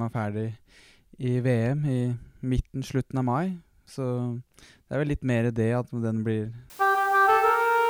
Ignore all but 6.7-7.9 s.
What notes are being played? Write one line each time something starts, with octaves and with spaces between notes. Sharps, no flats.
G4
G4
G4
A4
A#4